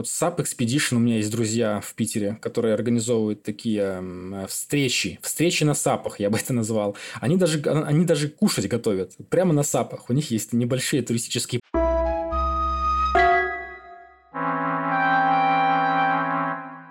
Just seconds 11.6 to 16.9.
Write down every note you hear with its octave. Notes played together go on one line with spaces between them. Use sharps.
B1 E4 B5
G#5
C2 D#6
F#4 F5 G#6 B6
E3 C4 C#4
G5